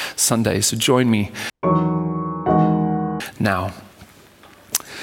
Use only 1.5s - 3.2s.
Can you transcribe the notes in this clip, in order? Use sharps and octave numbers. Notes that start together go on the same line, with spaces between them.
E2 D#3 F#3 C#5 C#6
E2 D#3 G#3 F#4 F#5